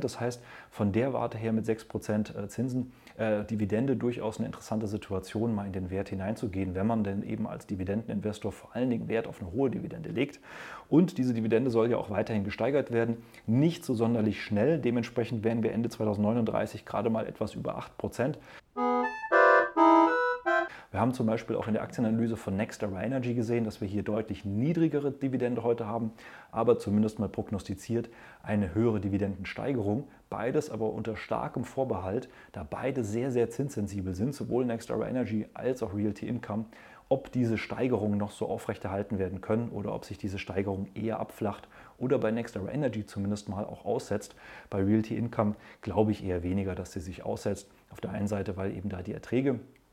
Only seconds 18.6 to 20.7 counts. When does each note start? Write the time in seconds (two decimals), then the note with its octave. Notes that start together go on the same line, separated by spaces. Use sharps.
18.77 B3 G#4
19.03 A5
19.32 F4 G4 B4 C5 D5 E5
19.77 D#4 E4 G#4
20.06 B4 E6
20.46 F4 E5 G5